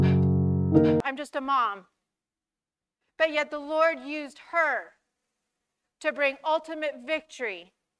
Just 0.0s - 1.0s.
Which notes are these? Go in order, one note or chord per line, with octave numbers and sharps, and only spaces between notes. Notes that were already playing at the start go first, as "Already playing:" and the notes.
Already playing: F#2 C#3 F#3
D#3 A#3 D#4 A#4